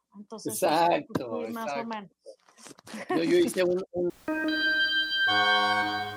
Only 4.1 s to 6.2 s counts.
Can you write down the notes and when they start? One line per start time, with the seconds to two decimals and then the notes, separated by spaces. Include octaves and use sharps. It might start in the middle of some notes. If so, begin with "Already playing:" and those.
4.28 D#4
4.48 G6
5.28 G#2 F#5 C#6